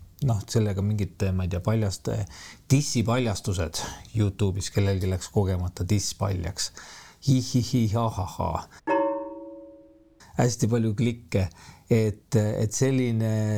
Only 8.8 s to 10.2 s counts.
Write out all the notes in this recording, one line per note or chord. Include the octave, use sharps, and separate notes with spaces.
D#4 E4 G4 C#5 A#5 C6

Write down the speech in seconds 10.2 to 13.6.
hästi palju klikke, et, et selline,